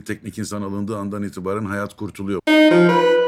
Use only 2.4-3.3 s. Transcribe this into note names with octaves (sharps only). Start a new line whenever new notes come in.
D#4
F3
B4